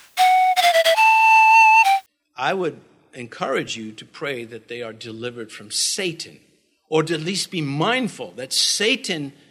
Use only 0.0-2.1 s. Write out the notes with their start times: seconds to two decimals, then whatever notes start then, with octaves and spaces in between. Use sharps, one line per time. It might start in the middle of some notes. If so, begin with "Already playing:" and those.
0.18 F#5
0.56 F#5
0.62 F5
0.73 E5
0.84 E5
0.96 A5
1.84 G5